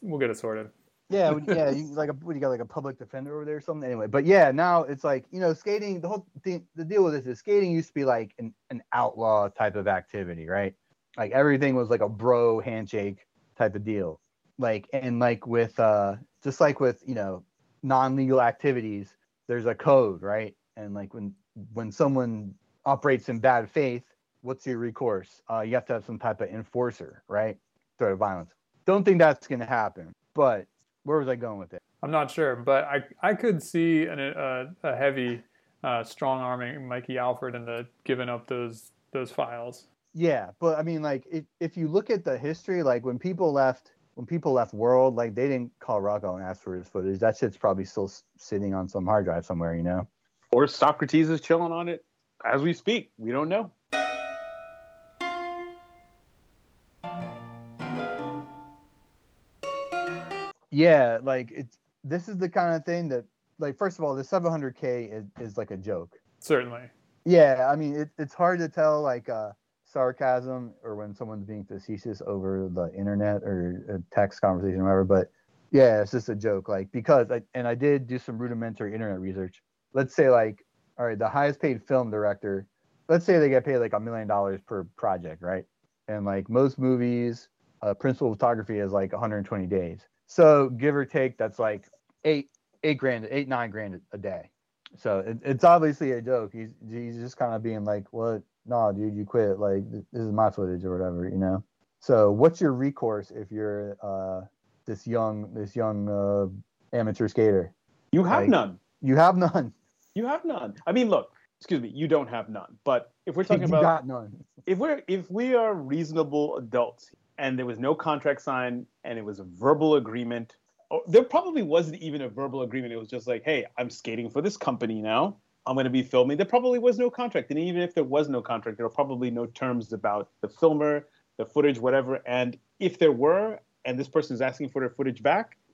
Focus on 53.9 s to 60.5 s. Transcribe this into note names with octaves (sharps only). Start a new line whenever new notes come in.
D#5 E5 F#5
F4
F3 D5 F5 A5
A#2 D5
D#3 B3 F4 F#4 E5 G5
G#4 B4 C5 D#5 F5
C2 D4
C#5
F4
E2
G4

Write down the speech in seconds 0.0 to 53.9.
We'll get it sorted. Yeah, yeah, you, like a what, you got like a public defender over there or something. Anyway, but yeah, now it's like you know, skating. The whole thing, the deal with this is skating used to be like an, an outlaw type of activity, right? Like everything was like a bro handshake type of deal. Like and like with uh, just like with you know, non-legal activities, there's a code, right? And like when when someone operates in bad faith, what's your recourse? Uh, you have to have some type of enforcer, right? Threat of violence. Don't think that's gonna happen, but where was I going with it? I'm not sure, but I I could see an, a, a heavy uh, strong arming Mikey Alfred into giving up those those files. Yeah, but I mean, like, if, if you look at the history, like when people left, when people left World, like they didn't call Rocco and ask for his footage. That shit's probably still sitting on some hard drive somewhere, you know? Or Socrates is chilling on it as we speak. We don't know.